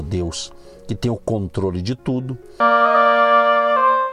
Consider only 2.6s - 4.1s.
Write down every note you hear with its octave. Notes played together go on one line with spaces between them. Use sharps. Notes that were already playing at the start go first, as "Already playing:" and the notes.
Already playing: A#3 D5
D#5
D5
C5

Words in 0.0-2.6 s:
Deus que tem o controle de tudo,